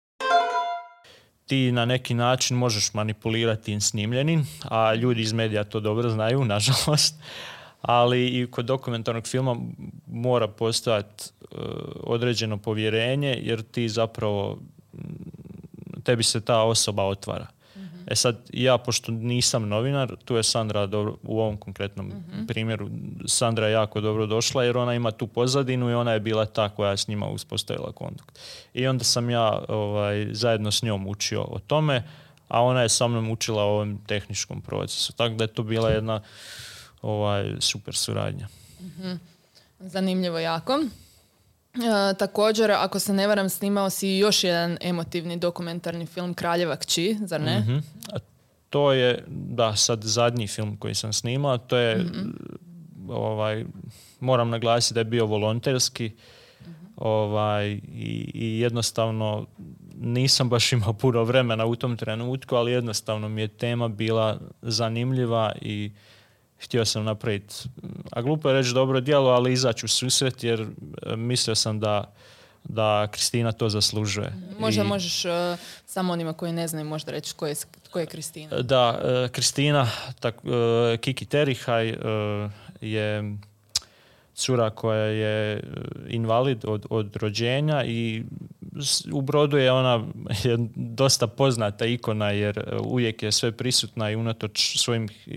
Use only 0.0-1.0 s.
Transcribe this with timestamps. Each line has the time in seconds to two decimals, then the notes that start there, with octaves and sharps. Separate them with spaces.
0.20 C5
0.30 F5
0.40 B4
0.50 F5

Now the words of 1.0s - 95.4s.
ti na neki način možeš manipulirati snimljenim, a ljudi iz medija to dobro znaju, nažalost. Ali i kod dokumentarnog filma mora postojati uh, određeno povjerenje, jer ti zapravo tebi se ta osoba otvara. E sad, ja pošto nisam novinar, tu je Sandra dobro, u ovom konkretnom mhm. primjeru, Sandra je jako dobro došla jer ona ima tu pozadinu i ona je bila ta koja je s njima uspostavila kontakt. I onda sam ja ovaj, zajedno s njom učio o tome, a ona je sa mnom učila o ovom tehničkom procesu. Tako da je to bila jedna ovaj, super suradnja. Mhm. Zanimljivo jako. E, također, ako se ne varam, snimao si još jedan emotivni dokumentarni film Kraljeva kći, zar ne? mm to je, da, sad zadnji film koji sam snimao, to je, mhm. ovaj, moram naglasiti da je bio volonterski ovaj, i, i jednostavno nisam baš imao puno vremena u tom trenutku, ali jednostavno mi je tema bila zanimljiva i htio sam napraviti, a glupo je reći dobro djelo, ali izaći u susret jer e, mislio sam da da Kristina to zaslužuje. Možda I, možeš uh, samo onima koji ne znaju možda reći ko je, ko je Kristina. Da, uh, Kristina, tak, Kiki Terihaj je cura koja je invalid od, od rođenja i u Brodu je ona je dosta poznata ikona jer e, uvijek je sve prisutna i unatoč svojim